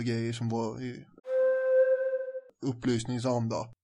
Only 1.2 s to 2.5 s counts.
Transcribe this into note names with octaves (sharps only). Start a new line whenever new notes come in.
C5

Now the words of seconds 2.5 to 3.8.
upplysningsanda.